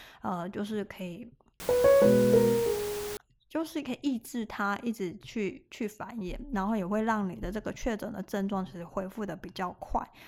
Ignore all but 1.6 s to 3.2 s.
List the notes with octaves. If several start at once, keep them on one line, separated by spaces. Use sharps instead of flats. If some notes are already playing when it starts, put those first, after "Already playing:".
B4
C#5
B2 G#3 B4
A#4
G#4